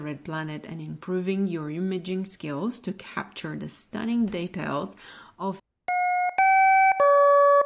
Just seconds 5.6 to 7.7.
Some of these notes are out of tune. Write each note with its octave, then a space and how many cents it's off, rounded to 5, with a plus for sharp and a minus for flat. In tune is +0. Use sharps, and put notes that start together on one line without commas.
F#5 -45
G5 -35
C#5 +45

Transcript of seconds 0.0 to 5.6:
red planet and improving your imaging skills to capture the stunning details of